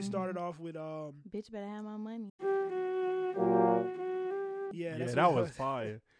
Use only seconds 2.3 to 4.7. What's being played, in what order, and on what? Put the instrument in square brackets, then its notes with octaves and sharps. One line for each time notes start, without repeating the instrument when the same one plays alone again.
[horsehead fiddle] G4
F#4
[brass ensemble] A#2 F#3 A#3 [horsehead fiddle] G4
[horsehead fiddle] F#4
F#4
G4